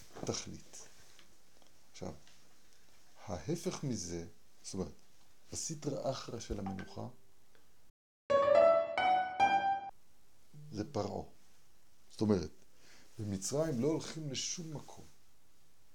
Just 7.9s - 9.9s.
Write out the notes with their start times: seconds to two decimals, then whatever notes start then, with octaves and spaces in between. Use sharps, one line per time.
8.30 C#5
8.42 D5
8.55 E5
8.98 F#5
9.40 G5